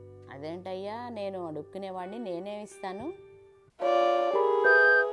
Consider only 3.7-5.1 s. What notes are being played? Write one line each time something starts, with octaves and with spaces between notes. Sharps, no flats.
F4 C#5 D5
G4 G#4 A#4 B5
B4 E5 D#6 G6